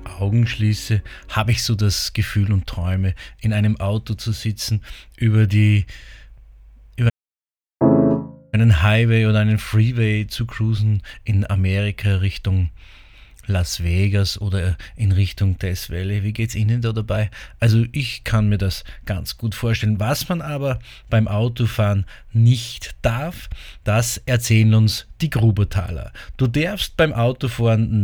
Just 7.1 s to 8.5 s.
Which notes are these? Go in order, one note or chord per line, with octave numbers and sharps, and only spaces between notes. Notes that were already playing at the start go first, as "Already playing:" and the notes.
F2 C#3 E3 A3 C#4